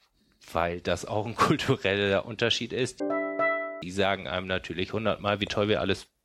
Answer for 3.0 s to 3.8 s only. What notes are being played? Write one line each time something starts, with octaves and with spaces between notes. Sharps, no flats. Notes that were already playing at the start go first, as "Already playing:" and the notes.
Already playing: D4 G4 C5
E5
E5